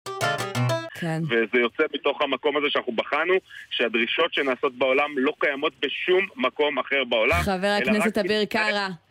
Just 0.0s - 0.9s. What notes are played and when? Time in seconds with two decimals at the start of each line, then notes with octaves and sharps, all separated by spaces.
0.06 G4
0.21 D3 G#3 F4 A4
0.38 G3 G4 G#4
0.55 B2 C4
0.69 E4